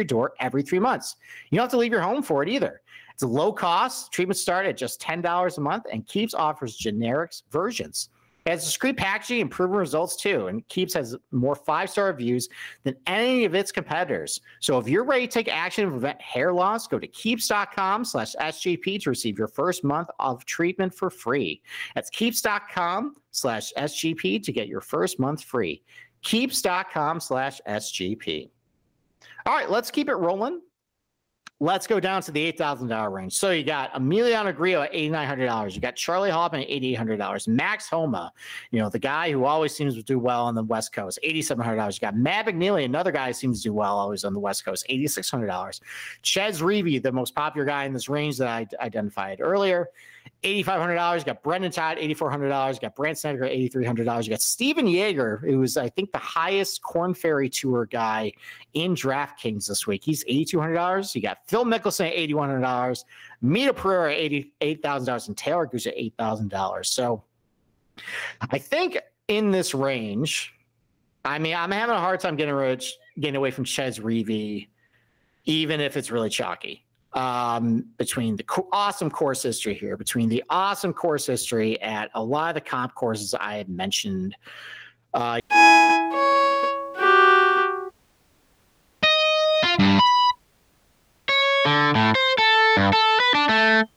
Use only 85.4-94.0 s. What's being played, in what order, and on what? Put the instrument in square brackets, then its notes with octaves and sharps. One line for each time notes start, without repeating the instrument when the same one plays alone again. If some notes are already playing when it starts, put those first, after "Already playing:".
[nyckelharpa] E4 G#5
C#5
F#4 G4
[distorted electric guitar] D#5
F4
G2
B5
[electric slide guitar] C#5
D3
A2
C5
A4
G2
A4
B4
D4
A3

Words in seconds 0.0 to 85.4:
your door every three months. You don't have to leave your home for it either. It's low cost. Treatment start at just ten dollars a month, and Keeps offers generics versions. It has discreet packaging and proven results too, and Keeps has more five star reviews than any of its competitors. So if you're ready to take action and prevent hair loss, go to keeps.com slash SGP to receive your first month of treatment for free. That's keeps.com slash SGP to get your first month free. Keeps.com slash SGP. All right, let's keep it rolling. Let's go down to the $8,000 range. So you got Emiliano Grillo at $8,900. You got Charley Hoffman at $8,800. Max Homa, you know, the guy who always seems to do well on the West Coast, $8,700. You got Matt McNealy, another guy who seems to do well always on the West Coast, $8,600. Chez Reavie, the most popular guy in this range that I identified earlier, $8,500. You got Brendan Todd, $8,400. You got Brandt Snedeker, $8,300. You got Stephan Jaeger, who was, I think, the highest Korn Ferry Tour guy in DraftKings this week. He's $8,200. You got Phil Mickelson at $8,100. Mito Pereira at $88,000. And Taylor Gooch at $8,000. So I think in this range, I mean, I'm having a hard time getting, getting away from Chez Reavie, even if it's really chalky um, between the co- awesome course history here, between the awesome course history at a lot of the comp courses I had mentioned uh,